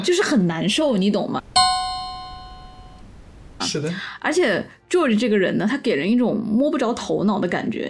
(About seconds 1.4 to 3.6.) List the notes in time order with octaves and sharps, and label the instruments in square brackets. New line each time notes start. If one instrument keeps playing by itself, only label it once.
[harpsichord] F#5 C6